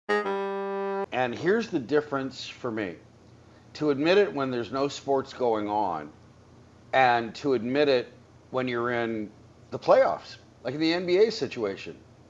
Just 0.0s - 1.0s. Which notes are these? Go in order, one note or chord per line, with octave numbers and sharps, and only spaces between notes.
G#3
G3